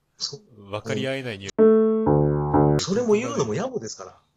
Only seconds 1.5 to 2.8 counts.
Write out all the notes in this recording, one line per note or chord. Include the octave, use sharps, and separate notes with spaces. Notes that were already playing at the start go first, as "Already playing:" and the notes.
A3
D2
D2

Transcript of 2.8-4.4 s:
それも言うのも野暮ですから。